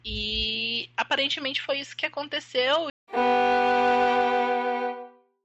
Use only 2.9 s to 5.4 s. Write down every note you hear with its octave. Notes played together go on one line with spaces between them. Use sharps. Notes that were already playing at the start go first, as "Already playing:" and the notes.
B3 G4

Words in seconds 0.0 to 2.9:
E aparentemente foi isso que aconteceu.